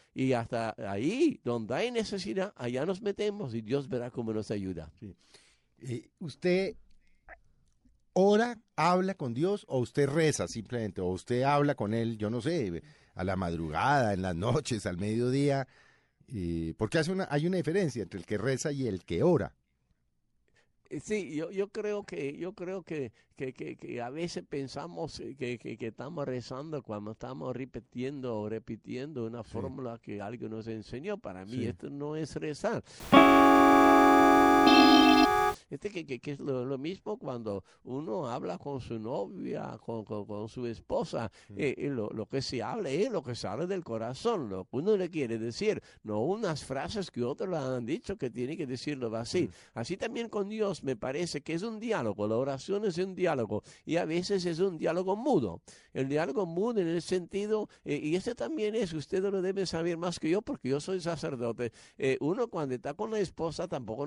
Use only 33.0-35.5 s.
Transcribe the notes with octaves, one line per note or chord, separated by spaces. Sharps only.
C#4 E4 F#4 G#4 D6
C4 D#4 F5